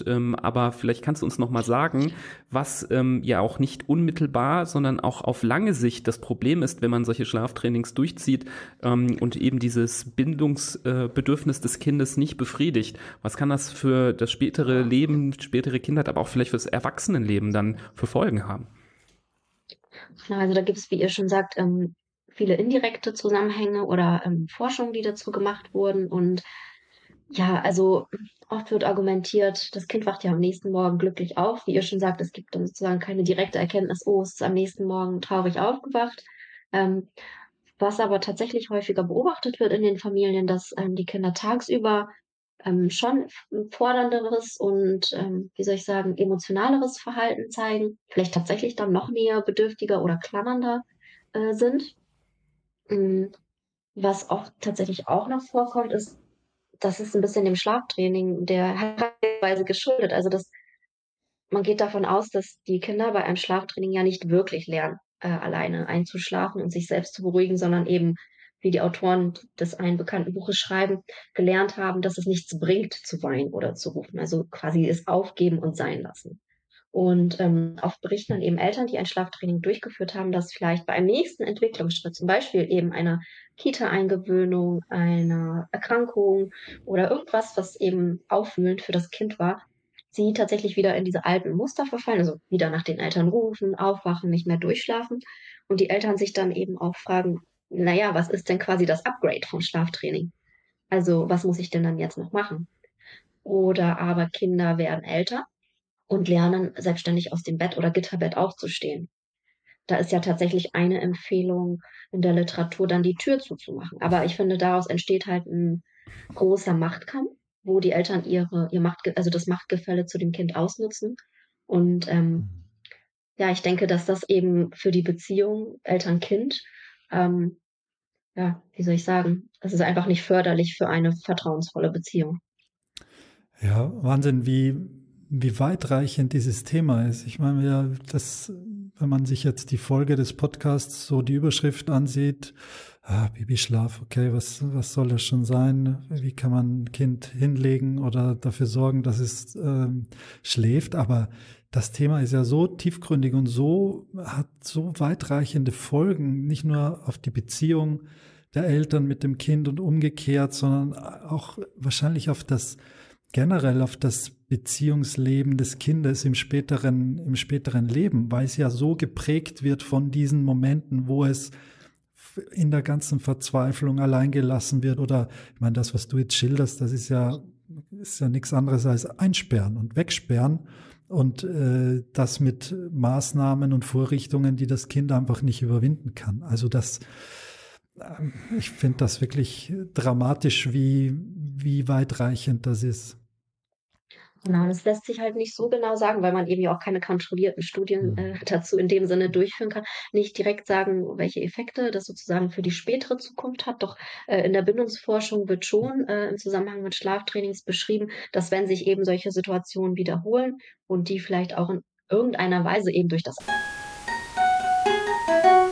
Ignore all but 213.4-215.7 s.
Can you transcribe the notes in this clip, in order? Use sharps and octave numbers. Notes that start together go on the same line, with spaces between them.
G#5
A#5
F#5
F#5
G#4
A#5
E4
F#4